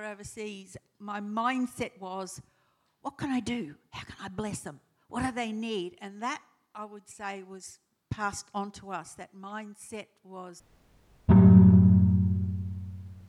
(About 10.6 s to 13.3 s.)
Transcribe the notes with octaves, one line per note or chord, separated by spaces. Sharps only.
F#2 A2 F#3 G3